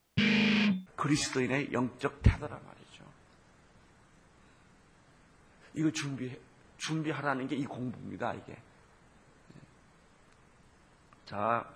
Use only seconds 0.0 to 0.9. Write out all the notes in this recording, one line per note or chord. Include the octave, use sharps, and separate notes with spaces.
G#3 A#3